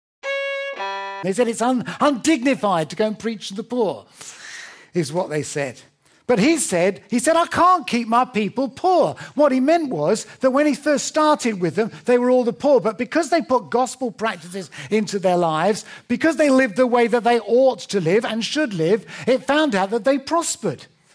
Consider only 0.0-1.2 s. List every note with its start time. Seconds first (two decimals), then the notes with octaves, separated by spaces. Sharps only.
0.23 C#5
0.75 G3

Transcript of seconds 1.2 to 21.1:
They said it's un, undignified to go and preach to the poor, is what they said. But he said, he said, I can't keep my people poor. What he meant was that when he first started with them, they were all the poor. But because they put gospel practices into their lives, because they lived the way that they ought to live and should live, it found out that they prospered.